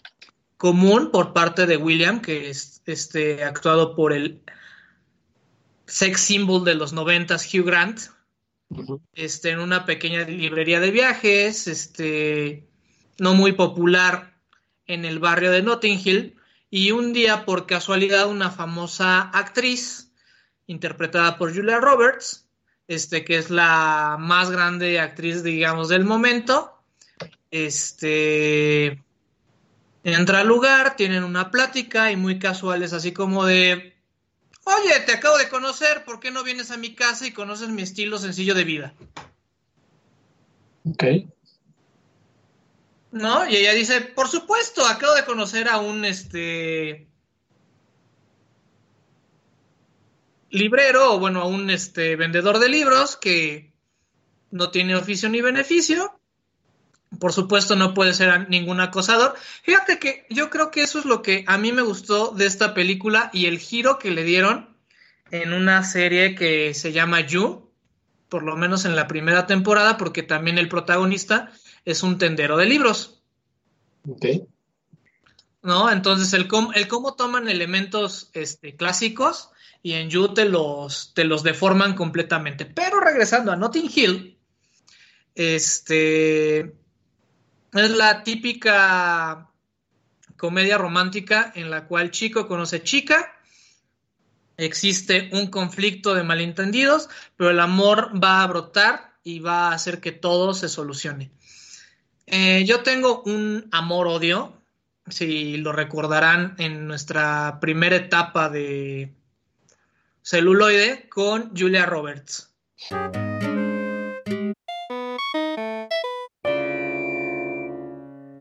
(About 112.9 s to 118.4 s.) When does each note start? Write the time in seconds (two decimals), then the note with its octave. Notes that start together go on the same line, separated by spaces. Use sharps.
112.91 F#2 G4 G#4
113.14 G#2 B3 D#5
113.41 G#3 C#4 D4
113.56 C5
114.26 G#3 G4
114.68 F5
114.90 B3
115.18 C#6
115.34 D#4
115.57 A3
115.91 E5
116.04 B4
116.45 D2 C#3 E4 F4 D5 C6 D7